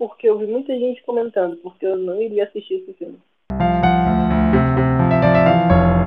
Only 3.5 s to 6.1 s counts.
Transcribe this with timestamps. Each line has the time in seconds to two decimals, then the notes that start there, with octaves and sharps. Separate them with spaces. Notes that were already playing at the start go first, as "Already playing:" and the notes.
Already playing: C2
3.60 F3 F5
3.83 F3 F#5
4.06 D2
4.30 D2
4.53 C3
4.77 C3
4.99 F3
5.11 E5
5.22 F3 D5
5.35 E5
5.46 E3 F5
5.70 F1 C#5